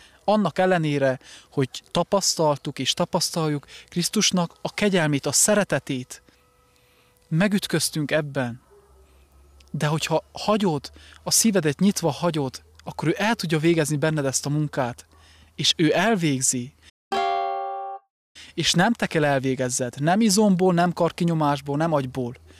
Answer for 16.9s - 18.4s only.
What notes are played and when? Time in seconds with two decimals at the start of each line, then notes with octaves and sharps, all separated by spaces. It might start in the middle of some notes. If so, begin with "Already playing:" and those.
17.12 G4 C#5 F5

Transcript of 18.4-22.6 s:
és nem te kell elvégezzed, nem izomból, nem karkinyomásból, nem agyból.